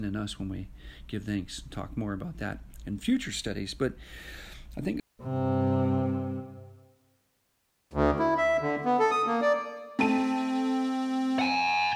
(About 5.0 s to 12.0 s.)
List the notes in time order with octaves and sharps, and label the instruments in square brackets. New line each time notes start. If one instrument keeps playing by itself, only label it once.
[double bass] G2 C3
[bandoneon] D2
E4
E5
D3
B3
A4
D#6
A#3
D5
[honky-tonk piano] A3 A5 D#7 [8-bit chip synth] C4
[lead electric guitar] F#5 G#5